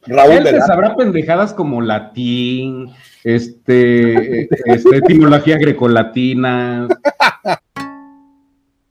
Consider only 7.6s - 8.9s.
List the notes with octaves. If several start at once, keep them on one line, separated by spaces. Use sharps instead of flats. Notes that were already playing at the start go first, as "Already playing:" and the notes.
C#4 A5